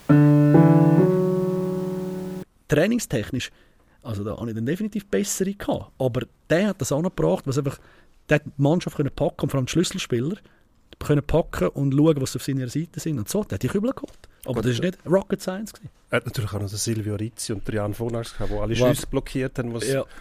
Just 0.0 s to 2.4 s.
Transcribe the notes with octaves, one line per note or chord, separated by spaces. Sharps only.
D3
E3
F#3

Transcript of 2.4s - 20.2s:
trainingstechnisch, also da habe ich dann definitiv bessere gehabt. Aber der hat das angebracht, was einfach, der die Mannschaft können packen und vor allem die Schlüsselspieler können packen und schauen, was auf seiner Seite sind und so. Der hat die Kübel geholt. Aber das war nicht Rocket Science. Gewesen. Er hat natürlich auch noch den Silvio Rizzi und Jan Vonax gehabt, die alle Wow. Schüsse blockiert haben, Ja.